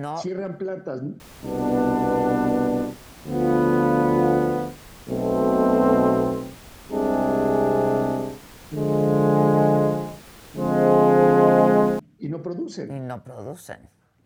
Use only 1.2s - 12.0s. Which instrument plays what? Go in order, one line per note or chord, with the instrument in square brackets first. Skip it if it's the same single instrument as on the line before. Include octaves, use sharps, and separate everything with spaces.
[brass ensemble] C2 B2 B3 D4
D2 D3 F3 B3 F4
B1 B2 A3 C4
C2 C3 G#3 D4 G#4
D3 F3 G#3
D3 F3 G#3 C4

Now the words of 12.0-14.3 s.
y no producen. Y no producen.